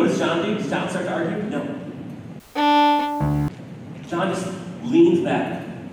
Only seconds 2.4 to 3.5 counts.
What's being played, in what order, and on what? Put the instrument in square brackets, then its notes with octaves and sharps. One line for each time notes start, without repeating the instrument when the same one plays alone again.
[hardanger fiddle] D4
[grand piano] D2 D3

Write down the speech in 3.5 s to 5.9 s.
John just leans back.